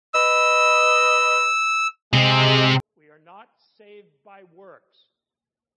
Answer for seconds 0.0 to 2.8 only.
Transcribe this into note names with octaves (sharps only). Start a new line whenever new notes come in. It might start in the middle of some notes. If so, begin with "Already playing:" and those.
B4 D#5 E6
C3 G#3 C4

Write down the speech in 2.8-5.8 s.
We are not saved by works.